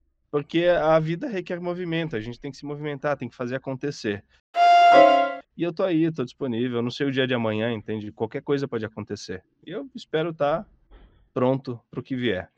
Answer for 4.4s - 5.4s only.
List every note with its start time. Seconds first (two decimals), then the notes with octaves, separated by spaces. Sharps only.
4.57 F5
4.92 C#4 C5 E5